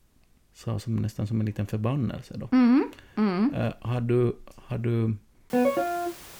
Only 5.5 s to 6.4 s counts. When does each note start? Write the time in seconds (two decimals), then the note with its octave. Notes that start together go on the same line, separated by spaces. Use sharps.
5.53 B3
5.65 C#5
5.77 F4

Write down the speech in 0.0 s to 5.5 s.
sa som nästan som en liten förbannelse då. Mm, mm. Eh, har, du, har, du,